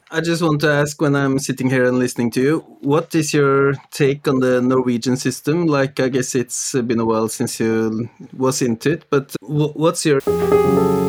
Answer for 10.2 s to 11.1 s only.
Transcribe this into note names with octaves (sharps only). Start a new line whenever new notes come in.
F2 G#4
G4
G#4
C#3 F#3
A4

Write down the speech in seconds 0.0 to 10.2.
I just want to ask when I'm sitting here and listening to you, what is your take on the Norwegian system? Like, I guess it's been a while since you was into it, but what's your